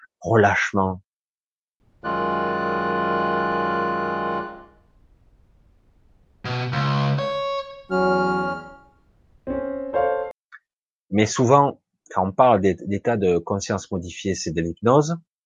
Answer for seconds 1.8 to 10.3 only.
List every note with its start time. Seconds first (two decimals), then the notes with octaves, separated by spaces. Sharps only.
2.04 F#2 D#3 G#3 F4 D5 F#6
6.45 B2
6.72 C#2
7.19 C#5
7.91 E2 F#3 C#4 F6
9.47 C4 C#4
9.93 A4 C5 C#5 F5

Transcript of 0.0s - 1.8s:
relâchement.